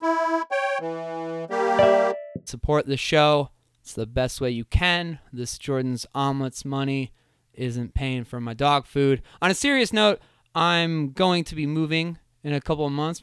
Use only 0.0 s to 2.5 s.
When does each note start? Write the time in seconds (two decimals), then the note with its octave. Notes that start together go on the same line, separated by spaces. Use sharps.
0.02 E4
0.51 C#5 G5
0.80 E3
1.50 G3 A#3 G4
1.79 D5 E5